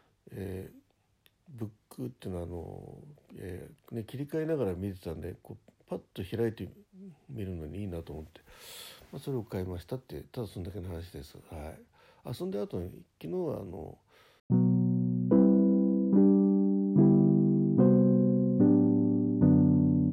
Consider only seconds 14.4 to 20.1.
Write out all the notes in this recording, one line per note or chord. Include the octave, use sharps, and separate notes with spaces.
B2 F#3 B3
G3 C4 E4 B4
G3 D4 G4
D3 G3 B3 E4 G4
C3 G3 B3 F#4 C5
A2 F#3 B3 D4 G4
F#2 D3 F#3 B3 D4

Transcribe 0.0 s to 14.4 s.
えー、ブックっていうのはあの、えーね、切り替えながら見てたんでこうパッと開いてみるのにいいなと思って、まあ、それを買いましたってただそんだけの話です。はい、遊んであと昨日はあの